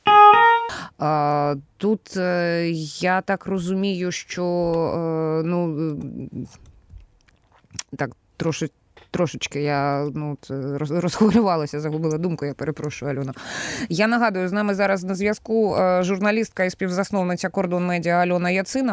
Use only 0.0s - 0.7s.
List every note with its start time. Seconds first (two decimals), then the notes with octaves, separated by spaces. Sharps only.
0.07 G#4
0.33 A#4